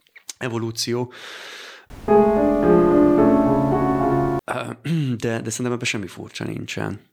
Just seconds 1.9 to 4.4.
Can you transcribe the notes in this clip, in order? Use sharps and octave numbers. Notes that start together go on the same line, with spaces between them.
G#3 A3 G#4
D4
F3 G#3 G#4
D4
A3 C#4 A4
C#3
C#4 F#4
C#3 F4